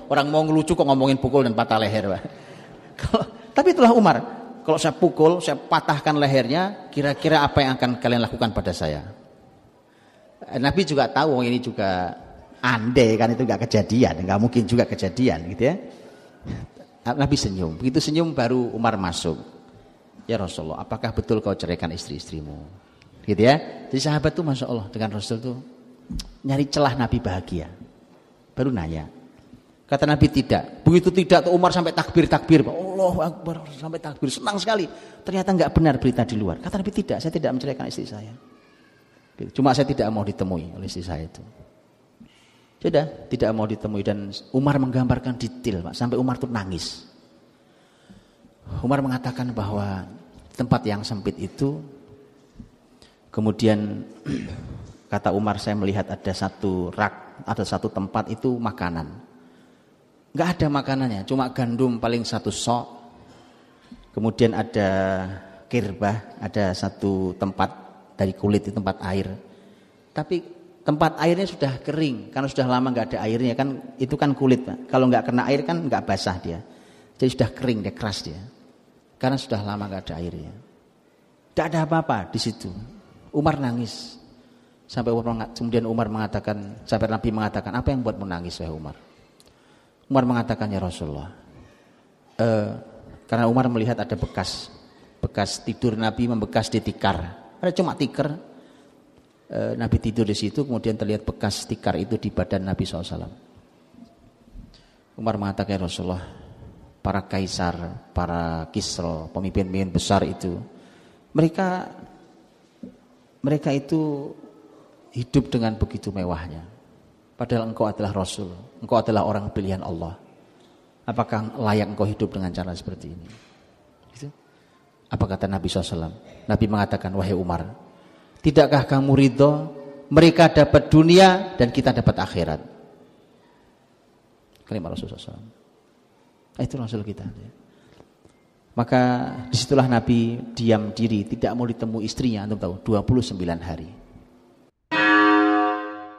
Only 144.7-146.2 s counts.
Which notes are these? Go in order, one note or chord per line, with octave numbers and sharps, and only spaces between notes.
G#2 D#4